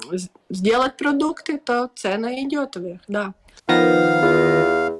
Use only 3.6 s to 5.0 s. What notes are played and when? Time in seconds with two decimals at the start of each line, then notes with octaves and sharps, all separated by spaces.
3.69 D#3 F3 B3 F5 A#6
4.23 E2 F4